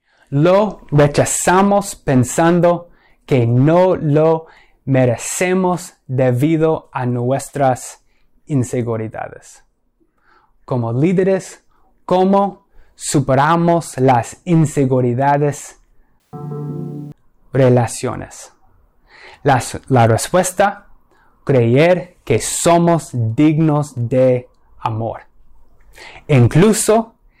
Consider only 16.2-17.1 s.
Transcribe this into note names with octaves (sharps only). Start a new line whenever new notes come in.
D3 F3
D3 A3 D4
F3
A3 D4